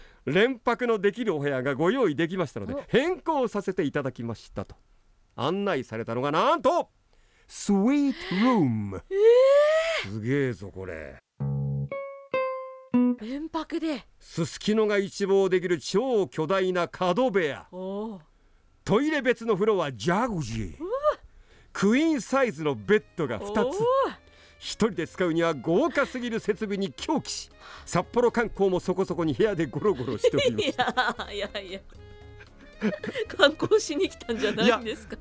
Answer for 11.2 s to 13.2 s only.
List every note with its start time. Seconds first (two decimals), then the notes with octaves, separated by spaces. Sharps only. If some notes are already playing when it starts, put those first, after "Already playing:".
11.40 C#2
11.92 C#5
12.34 C5
12.94 B3